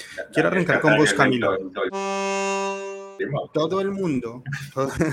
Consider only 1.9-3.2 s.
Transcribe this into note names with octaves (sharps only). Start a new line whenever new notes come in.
G3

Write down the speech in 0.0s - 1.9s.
Quiero arrancar con vos, Camilo.